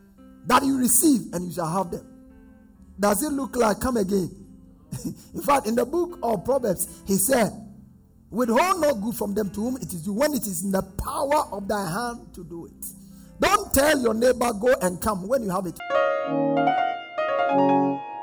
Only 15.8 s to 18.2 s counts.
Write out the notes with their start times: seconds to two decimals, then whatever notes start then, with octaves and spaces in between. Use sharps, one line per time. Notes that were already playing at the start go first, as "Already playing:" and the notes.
Already playing: F5
15.90 C#5
15.95 D#5
16.25 D#3 A#3 C#4
16.57 F5
16.67 F#5
16.78 F5
17.18 D#5
17.28 C#5
17.39 F5
17.48 C#3 F#3 C#4 G#5
17.58 A#5
17.69 G#5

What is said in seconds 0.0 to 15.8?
that you receive and you shall have them. Does it look like come again? in fact, in the book of Proverbs, he said, Withhold no good from them to whom it is due, when it is in the power of thy hand to do it. Don't tell your neighbor, Go and come when you have it